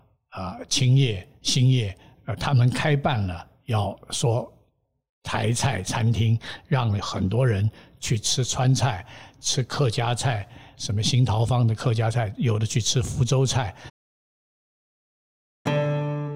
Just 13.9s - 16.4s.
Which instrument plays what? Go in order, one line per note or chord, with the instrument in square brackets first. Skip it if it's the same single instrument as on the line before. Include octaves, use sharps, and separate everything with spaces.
[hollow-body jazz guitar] D3